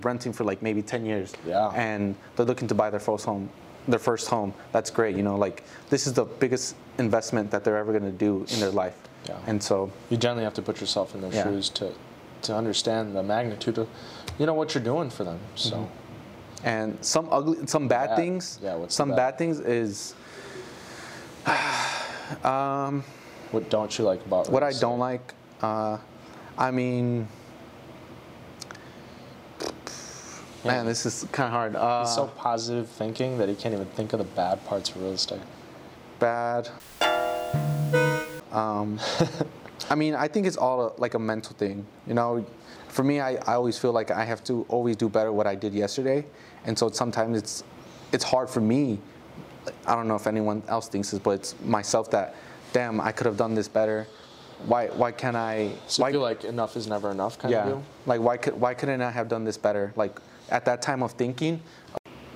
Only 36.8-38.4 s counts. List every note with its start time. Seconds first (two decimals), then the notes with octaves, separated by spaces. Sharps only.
37.01 B2 E3 F5
37.54 D3 D#3 A3
37.93 D#4 A#4 B4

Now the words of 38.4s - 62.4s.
Um, I mean, I think it's all a, like a mental thing. You know, for me, I, I always feel like I have to always do better what I did yesterday, and so sometimes it's it's hard for me. I don't know if anyone else thinks this, but it's myself that, damn, I could have done this better. Why why can't I? So why, feel like enough is never enough kind yeah. of deal? Like why could why couldn't I have done this better? Like at that time of thinking.